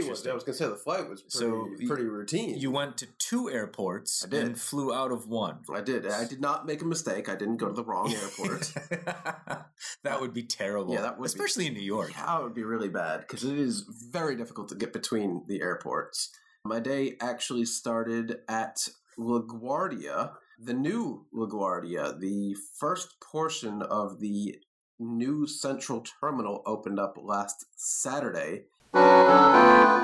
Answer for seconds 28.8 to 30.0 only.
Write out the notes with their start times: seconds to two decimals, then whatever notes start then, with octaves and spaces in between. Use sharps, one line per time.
28.95 F#3 C#4 D4 F#4 B4
29.28 D3 F#3 C#4 D4 A4
29.53 A3 B3 F4 B4 G5